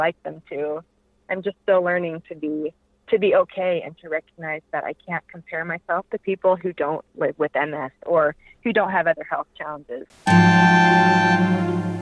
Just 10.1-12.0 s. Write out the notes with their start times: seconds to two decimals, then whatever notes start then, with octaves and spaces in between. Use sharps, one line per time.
10.27 G#2 F3 F#3 F4 G5 A5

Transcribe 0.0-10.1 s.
like them to. I'm just still learning to be to be okay and to recognize that I can't compare myself to people who don't live with MS or who don't have other health challenges.